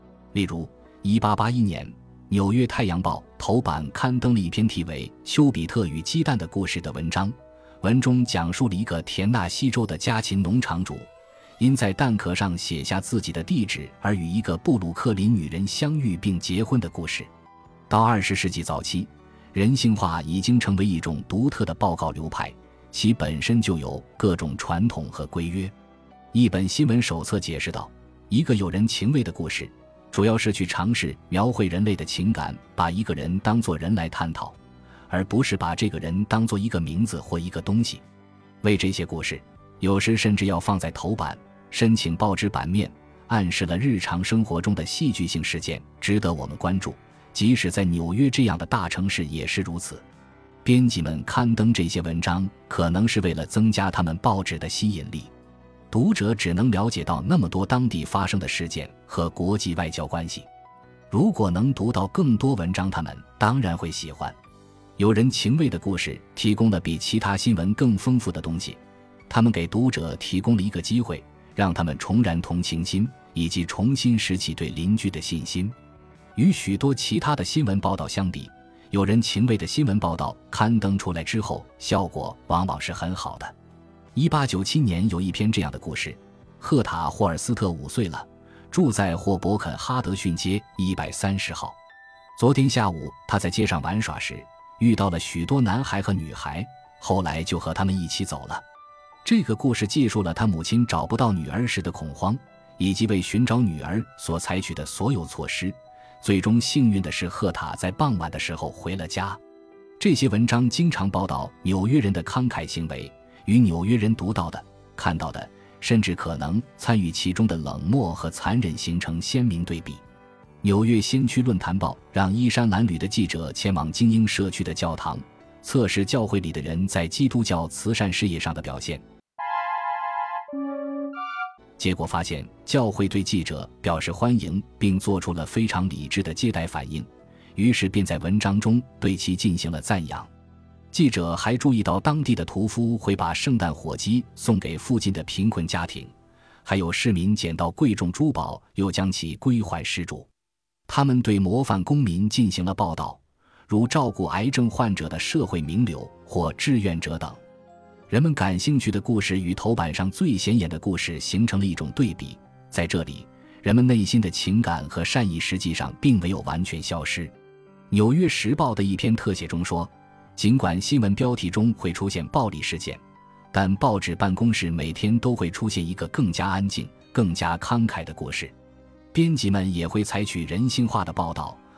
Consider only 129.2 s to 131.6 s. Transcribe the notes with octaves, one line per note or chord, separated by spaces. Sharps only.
F5 G#5 A5 B5 C6
C#4 D5
F#5 D6 F6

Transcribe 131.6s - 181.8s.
结果发现，教会对记者表示欢迎，并做出了非常理智的接待反应，于是便在文章中对其进行了赞扬。记者还注意到，当地的屠夫会把圣诞火鸡送给附近的贫困家庭，还有市民捡到贵重珠宝又将其归还失主。他们对模范公民进行了报道，如照顾癌症患者的社会名流或志愿者等。人们感兴趣的故事与头版上最显眼的故事形成了一种对比，在这里，人们内心的情感和善意实际上并没有完全消失。《纽约时报》的一篇特写中说，尽管新闻标题中会出现暴力事件，但报纸办公室每天都会出现一个更加安静、更加慷慨的故事。编辑们也会采取人性化的报道，